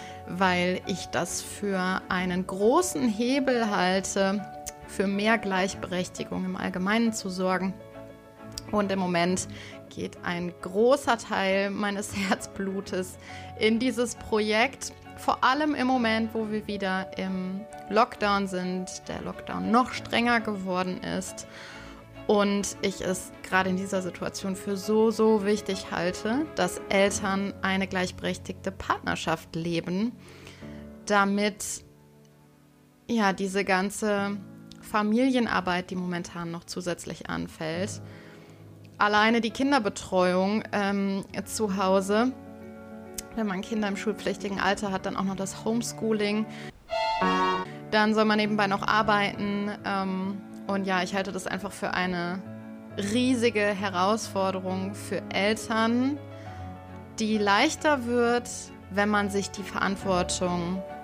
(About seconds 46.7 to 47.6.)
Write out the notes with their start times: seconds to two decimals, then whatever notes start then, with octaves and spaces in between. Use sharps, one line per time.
46.89 E5 F5 A5
47.21 F#3 C#4 A#4 A#5